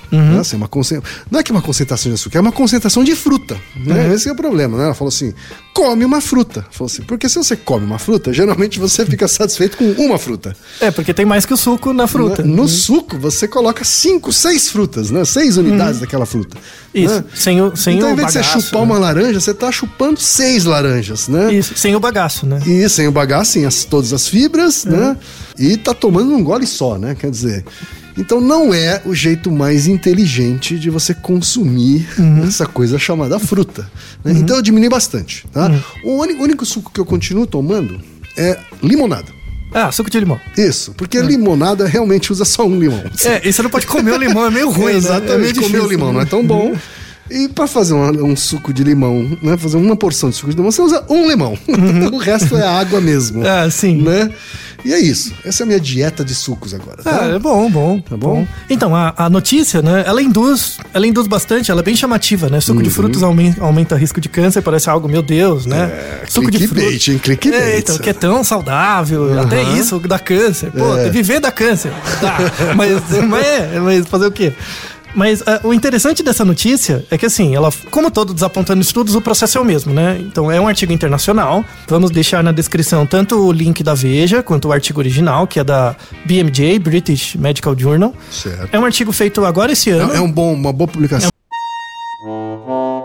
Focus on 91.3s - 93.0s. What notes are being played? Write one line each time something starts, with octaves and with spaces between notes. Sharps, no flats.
A#5
A2
C3